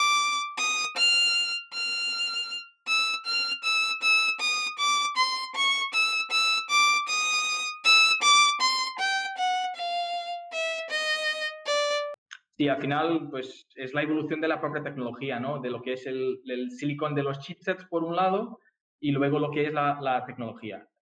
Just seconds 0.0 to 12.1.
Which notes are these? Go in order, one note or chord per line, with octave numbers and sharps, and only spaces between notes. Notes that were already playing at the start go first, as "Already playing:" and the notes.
Already playing: D6
D#6
F6
F6
E6
F6
E6
E6
D#6
D6
C6
C#6
E6
E6
D6
D#6
E6
D6
C6
G5
F#5
F5
E5
D#5
D5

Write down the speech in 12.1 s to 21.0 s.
Sí, al final, pues es la evolución de la propia tecnología, ¿no? De lo que es el, el silicon de los chipsets, por un lado, y luego lo que es la, tecnología.